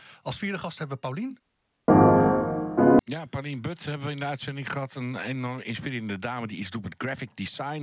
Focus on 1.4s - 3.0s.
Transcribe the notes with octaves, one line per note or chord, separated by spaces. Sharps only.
G#1 G#2 F3 A#3
C#3 G#3 B3 F4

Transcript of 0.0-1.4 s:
Als vierde gast hebben we Paulien.